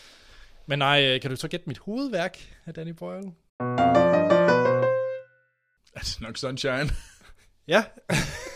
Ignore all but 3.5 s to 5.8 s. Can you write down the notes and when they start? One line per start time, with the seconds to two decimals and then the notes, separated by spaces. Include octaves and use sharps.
3.60 B2
3.78 F2 F5
3.95 F3 D5
4.12 G2 D#5
4.30 F3 D5
4.47 B2 B4
4.65 B2 C5
4.82 C5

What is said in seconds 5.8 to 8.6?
Altså nok Sunshine. Ja,